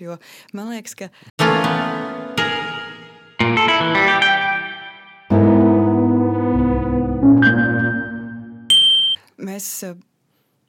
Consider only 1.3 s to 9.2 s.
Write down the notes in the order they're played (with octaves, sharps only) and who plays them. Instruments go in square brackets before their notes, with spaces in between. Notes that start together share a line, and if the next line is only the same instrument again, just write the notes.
[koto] E3 A3 A#3 C#4 F4
B3
G#4 A#4
[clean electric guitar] A#2
A4
E4
E3
G3
G4
G5
[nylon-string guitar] G#2 E4 A#4 [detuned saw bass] B3
[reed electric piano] C2
[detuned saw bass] A#2 [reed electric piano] C#4
[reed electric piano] A#3 G6
[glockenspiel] G7